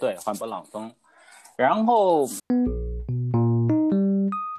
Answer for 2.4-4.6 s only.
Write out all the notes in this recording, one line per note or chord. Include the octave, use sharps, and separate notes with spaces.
B3
A#1
B2
A#2
D#4
G3
D#6